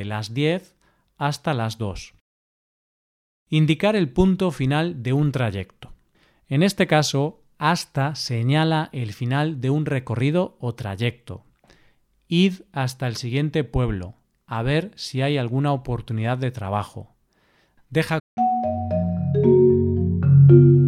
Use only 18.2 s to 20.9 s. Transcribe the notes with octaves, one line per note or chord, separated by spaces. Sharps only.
A#3 F#5
F#2 D#5
F3 D#5
C#3
G#4
A#3 F#4
F#2
F3
C#3
B3 F4